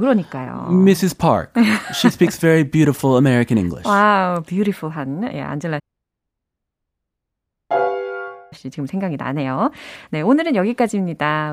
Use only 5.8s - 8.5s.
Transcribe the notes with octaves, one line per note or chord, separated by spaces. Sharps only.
G4 B4 C#5 F5 G#5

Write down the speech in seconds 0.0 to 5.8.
그러니까요. Mrs. Park. She speaks very beautiful American English. 와우, 뷰티풀한 예, 안젤라